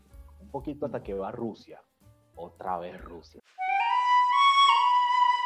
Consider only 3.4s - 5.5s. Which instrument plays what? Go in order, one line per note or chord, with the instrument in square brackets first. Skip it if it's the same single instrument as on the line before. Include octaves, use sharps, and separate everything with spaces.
[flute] F#5
G5
A#5
B5
C#6
A#5
B5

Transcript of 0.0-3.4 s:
un poquito hasta que va a Rusia. Otra vez Rusia.